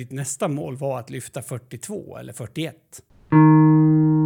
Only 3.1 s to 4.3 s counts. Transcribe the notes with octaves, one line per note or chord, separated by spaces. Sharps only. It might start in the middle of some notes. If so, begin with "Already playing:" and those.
D#3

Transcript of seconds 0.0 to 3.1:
ditt nästa mål vara att lyfta 42 eller 41.